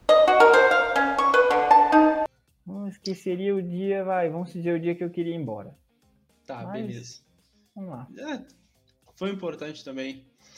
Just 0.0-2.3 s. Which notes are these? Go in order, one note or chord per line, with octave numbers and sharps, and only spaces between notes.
D#5
F#4
A#4
C5
F5
C#4
C#6
B4
D3
A5
D#4